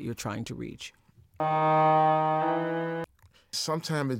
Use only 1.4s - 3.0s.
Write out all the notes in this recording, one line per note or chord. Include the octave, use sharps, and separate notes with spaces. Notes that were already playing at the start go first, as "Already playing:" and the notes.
Already playing: D#3
E3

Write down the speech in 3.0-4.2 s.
Sometimes it